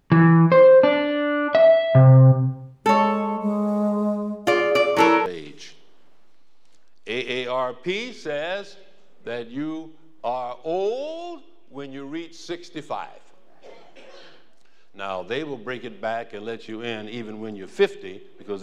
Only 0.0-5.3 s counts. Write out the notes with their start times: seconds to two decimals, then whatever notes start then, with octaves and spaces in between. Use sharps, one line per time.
0.12 E3
0.52 C5
0.83 D4
1.55 E5
1.95 C3
2.86 G#3 A4 C#5
3.42 G#3
4.47 F4 G#4 D5
4.75 D5
4.97 F#3 E4 A4 A#4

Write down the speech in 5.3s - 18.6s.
age. AARP says that you are old when you reach 65. Now, they will break it back and let you in even when you're 50 because